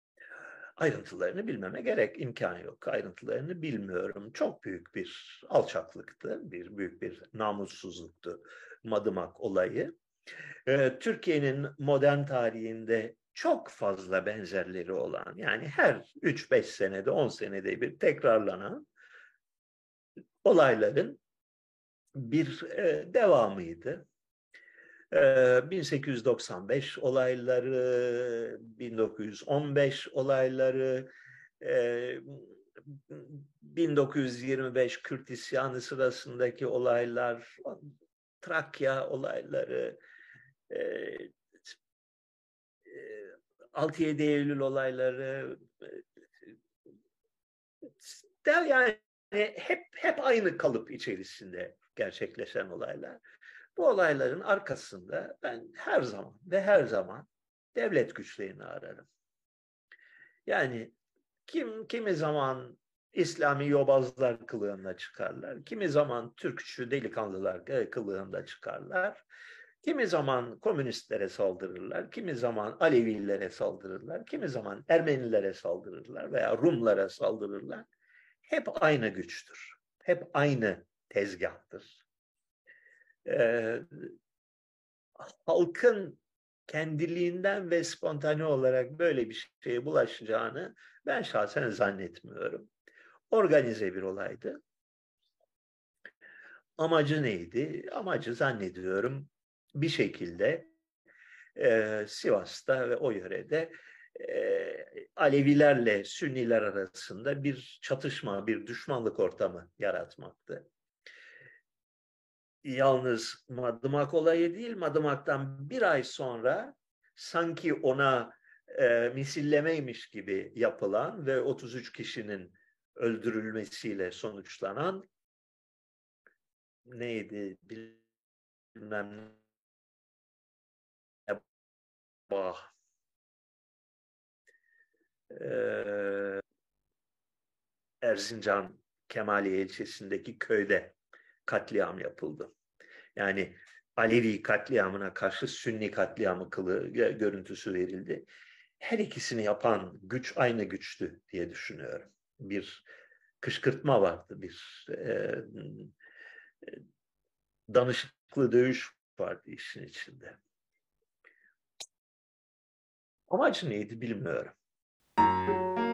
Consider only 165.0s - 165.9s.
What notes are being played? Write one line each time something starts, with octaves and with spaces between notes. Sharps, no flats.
F#2 A#5
F#3
A#3